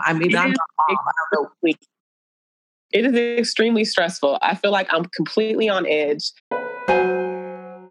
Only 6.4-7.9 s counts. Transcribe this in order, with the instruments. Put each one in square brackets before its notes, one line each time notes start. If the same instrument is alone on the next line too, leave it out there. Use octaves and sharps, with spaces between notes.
[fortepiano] B4
[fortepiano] F#3 [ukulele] C5 G#5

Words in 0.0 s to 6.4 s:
I mean, I'm not mom. I don't know. It is extremely stressful. I feel like I'm completely on edge.